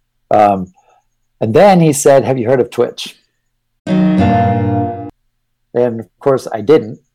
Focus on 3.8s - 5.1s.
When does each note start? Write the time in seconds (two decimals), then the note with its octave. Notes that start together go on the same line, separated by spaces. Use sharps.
3.87 D#3 F#3 D#4
4.17 G2 A#2 D4 F5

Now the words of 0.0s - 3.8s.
Um, and then he said, "Have you heard of Twitch?"